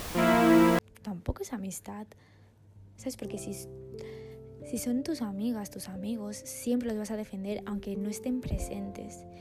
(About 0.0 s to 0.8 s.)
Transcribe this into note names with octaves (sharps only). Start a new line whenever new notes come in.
F3 A#3 E4